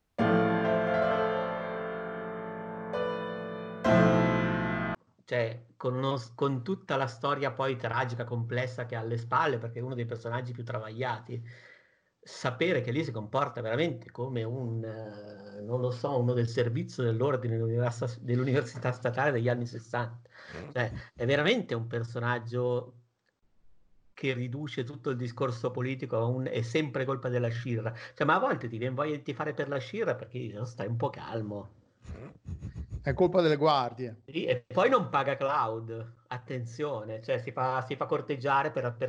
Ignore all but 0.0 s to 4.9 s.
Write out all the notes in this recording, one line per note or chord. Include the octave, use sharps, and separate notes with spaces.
A1 A2 F3 A3 D5 F5
C5 E5
F5
E5
D5
A4 C5
B4 D5
B1 A2 F3 C5 E5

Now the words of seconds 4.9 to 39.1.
Cioè, con, uno, con, tutta la storia poi tragica, complessa che ha alle spalle, perché è uno dei personaggi più travagliati, sapere che lì si comporta veramente come un, eh, non lo so, uno del servizio dell'ordine dell'università statale degli anni 60. Cioè, è veramente un personaggio che riduce tutto il discorso politico a un è sempre colpa della Shirra. Cioè, ma a volte ti viene voglia di fare per la Shirra perché oh, stai un po' calmo. È colpa delle guardie. Sì, e poi non paga Cloud, attenzione, cioè si fa, si fa corteggiare per, per,